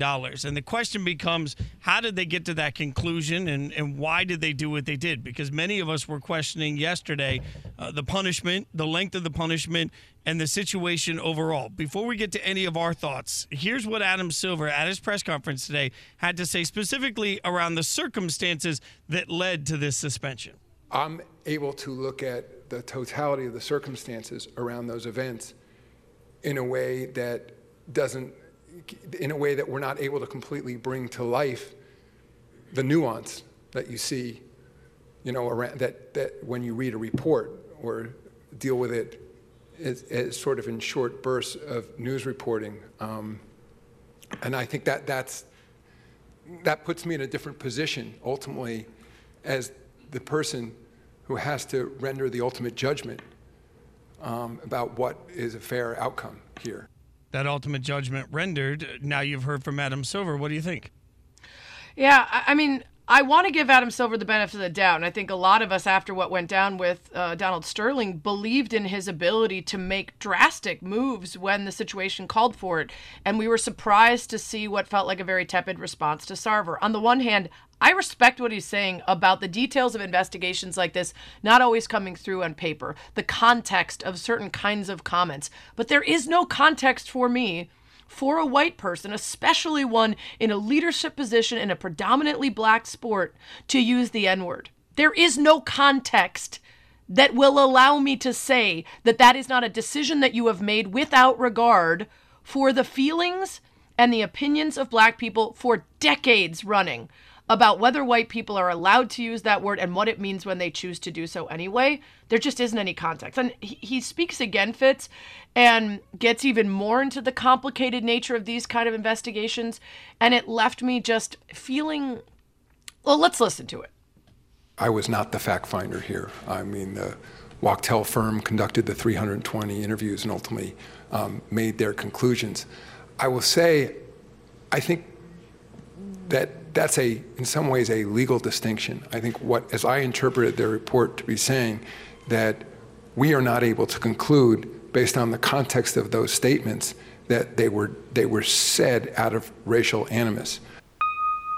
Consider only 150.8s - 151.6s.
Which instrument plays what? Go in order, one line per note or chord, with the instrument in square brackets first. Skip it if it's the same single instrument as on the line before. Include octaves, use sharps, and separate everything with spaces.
[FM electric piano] D#6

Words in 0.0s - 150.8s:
And the question becomes how did they get to that conclusion and, and why did they do what they did? Because many of us were questioning yesterday uh, the punishment, the length of the punishment, and the situation overall. Before we get to any of our thoughts, here's what Adam Silver at his press conference today had to say specifically around the circumstances that led to this suspension. I'm able to look at the totality of the circumstances around those events in a way that doesn't in a way that we're not able to completely bring to life the nuance that you see, you know, around that, that when you read a report or deal with it as, as sort of in short bursts of news reporting. Um, and I think that that's, that puts me in a different position ultimately as the person who has to render the ultimate judgment um, about what is a fair outcome here that ultimate judgment rendered. Now you've heard from Adam Silver. What do you think? Yeah, I mean, I want to give Adam Silver the benefit of the doubt. And I think a lot of us, after what went down with uh, Donald Sterling, believed in his ability to make drastic moves when the situation called for it. And we were surprised to see what felt like a very tepid response to Sarver. On the one hand, I respect what he's saying about the details of investigations like this not always coming through on paper, the context of certain kinds of comments. But there is no context for me for a white person, especially one in a leadership position in a predominantly black sport, to use the N word. There is no context that will allow me to say that that is not a decision that you have made without regard for the feelings and the opinions of black people for decades running about whether white people are allowed to use that word and what it means when they choose to do so anyway. There just isn't any context. And he, speaks again, Fitz, and gets even more into the complicated nature of these kind of investigations. And it left me just feeling well, let's listen to it. I was not the fact finder here. I mean, the Wachtell firm conducted the 320 interviews and ultimately um, made their conclusions. I will say, I think that that's a, in some ways, a legal distinction. I think what, as I interpreted their report to be saying, that we are not able to conclude, based on the context of those statements, that they were they were said out of racial animus.